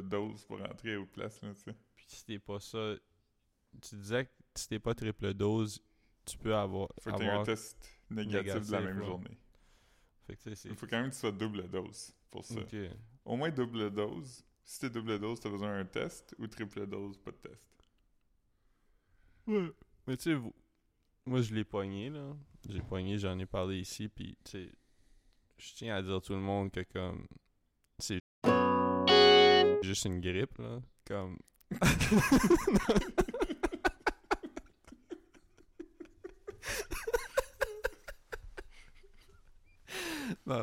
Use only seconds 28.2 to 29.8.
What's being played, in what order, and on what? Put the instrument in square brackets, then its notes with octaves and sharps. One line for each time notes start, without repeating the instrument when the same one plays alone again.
[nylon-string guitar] F#2 B3 C#5
[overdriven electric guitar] F#4 [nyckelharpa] G#4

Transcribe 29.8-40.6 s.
juste une grippe là, comme. non